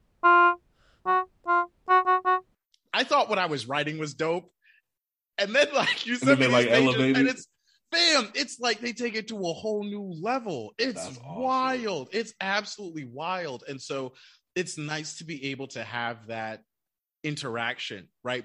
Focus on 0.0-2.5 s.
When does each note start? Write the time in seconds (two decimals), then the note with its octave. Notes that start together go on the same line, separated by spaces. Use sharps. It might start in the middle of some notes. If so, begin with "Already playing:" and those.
0.24 F4
1.07 F#4
1.48 F4
1.89 F#4
2.07 F#4
2.26 F#4